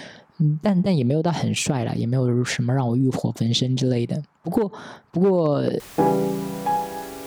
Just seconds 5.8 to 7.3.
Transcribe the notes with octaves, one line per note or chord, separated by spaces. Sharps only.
C#3 E3 G3 G#5
G#5